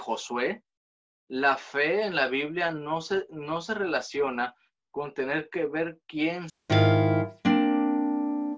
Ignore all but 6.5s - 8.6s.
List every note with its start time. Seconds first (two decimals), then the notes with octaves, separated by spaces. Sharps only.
6.70 G#2 D#3 E4 F4 C5 F5
7.45 A#3 C4 D4